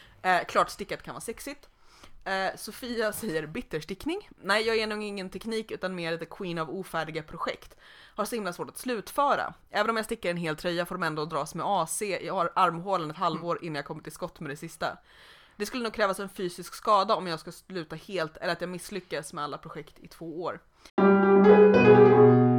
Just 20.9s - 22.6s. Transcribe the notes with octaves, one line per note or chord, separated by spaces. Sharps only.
G3 G4
G4
G3
G#4
B4
B2 B4
G#4
G4
G#4
B2